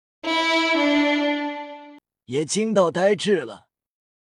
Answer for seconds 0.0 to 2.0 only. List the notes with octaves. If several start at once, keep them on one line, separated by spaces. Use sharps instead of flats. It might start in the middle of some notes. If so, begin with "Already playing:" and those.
E4
D4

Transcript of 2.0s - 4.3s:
也惊到呆滞了。